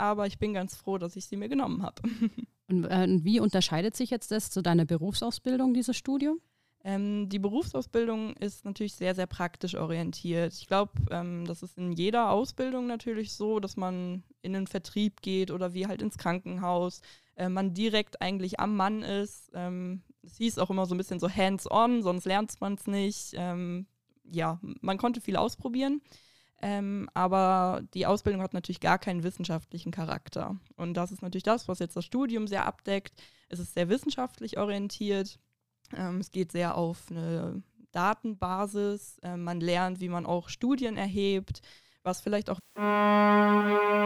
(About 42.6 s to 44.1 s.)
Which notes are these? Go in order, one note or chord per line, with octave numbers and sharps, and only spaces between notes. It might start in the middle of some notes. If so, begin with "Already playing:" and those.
G#3
G#3